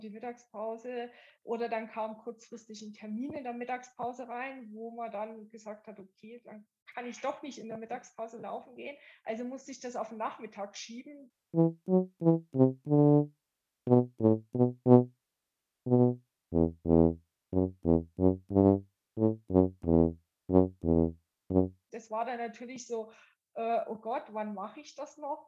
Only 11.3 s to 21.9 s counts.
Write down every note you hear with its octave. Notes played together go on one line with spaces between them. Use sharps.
E3
F#3
E3
C3
D3
B2
A2
B2
B2
B2
E2
E2
F#2
E2
F#2
G2
A2
F#2
E2
F#2
E2
F#2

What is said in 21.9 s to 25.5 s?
Das war dann natürlich so, äh, oh Gott, wann mache ich das noch?